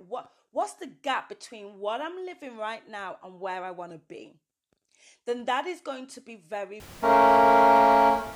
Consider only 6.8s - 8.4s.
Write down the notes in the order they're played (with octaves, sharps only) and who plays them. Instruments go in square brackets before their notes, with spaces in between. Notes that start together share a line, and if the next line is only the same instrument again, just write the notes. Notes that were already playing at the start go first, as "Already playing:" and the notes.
[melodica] A3 A#3 C#4 A#4